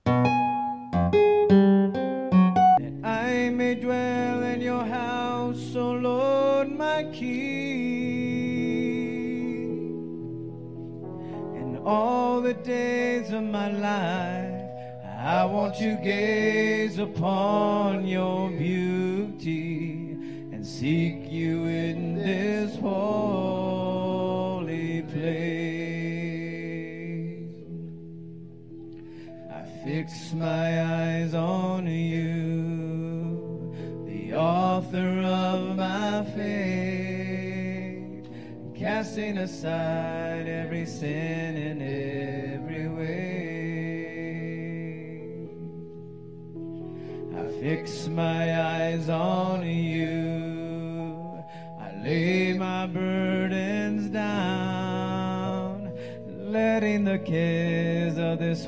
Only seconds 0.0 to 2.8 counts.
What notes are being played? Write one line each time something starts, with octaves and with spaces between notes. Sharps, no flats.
B2
G#5
F2
G#4
G3
C4
F#3
F#5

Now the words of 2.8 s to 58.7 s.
that I may dwell in your house, all the days of my life, I want to gaze upon your beauty and seek you in this holy place. I fix my eyes on you, the author of my faith, casting aside every sin and every way. I fix my eyes on you. I lay my burdens down, letting the cares of this